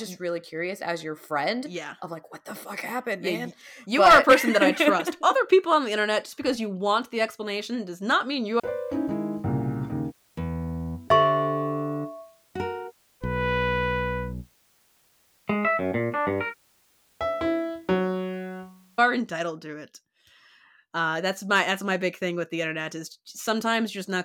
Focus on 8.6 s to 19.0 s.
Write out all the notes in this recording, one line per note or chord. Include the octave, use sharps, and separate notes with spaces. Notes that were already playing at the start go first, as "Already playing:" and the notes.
B4 C5 D5
C#4 D#4 E4
D#3 G#3 E4
C2 A#2 C#3
D#2 C#3
E2
D3 G4 C5 E5 C#6
F#4 A#4
B1 B4
G#3
E5
F#2
A#2
D4
G2
A#4
E5
E4
F#3